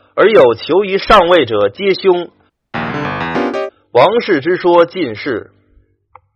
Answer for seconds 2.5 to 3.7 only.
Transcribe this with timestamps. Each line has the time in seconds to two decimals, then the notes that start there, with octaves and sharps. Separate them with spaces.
2.74 A#1 D#2
2.89 C2 D3
3.05 G1
3.20 E2
3.35 B3 C#4 D4 F4 G4 A#4
3.54 G4 C#5 D#5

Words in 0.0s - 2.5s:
而有求于上位者，皆凶。